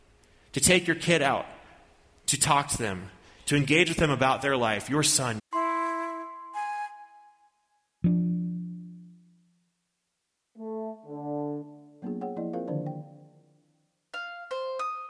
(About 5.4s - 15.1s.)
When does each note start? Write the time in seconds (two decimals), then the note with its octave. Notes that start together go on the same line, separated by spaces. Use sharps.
5.53 E4 C6
6.54 G#5
8.04 F3 D4
10.58 A3
11.06 D3
12.02 F#3 A#3 B3 D4 F4 G#4
12.21 G#4 C#5 F#5 G5
12.36 F3 A#3 E4 D5 D#5
12.53 C4 F4 G#4 A#4 C5 F5
12.68 D3 D#3 F3 D4 C5 D5
12.86 G5
14.14 F5
14.51 C5
14.79 D#6